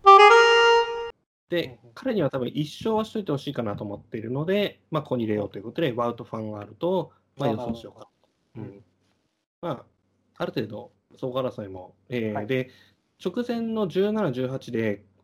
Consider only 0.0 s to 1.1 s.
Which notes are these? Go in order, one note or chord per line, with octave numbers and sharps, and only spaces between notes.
G4
G#4
A#4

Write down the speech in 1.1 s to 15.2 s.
で、彼には多分一生はしといてほしいかなと思っているので、まあ、ここに入れようということで、ワウト・ファンガールと、まあ、予想しようかと。うん。まあ、ある程度、総合争いも、えーはい。で、直前の17、18で、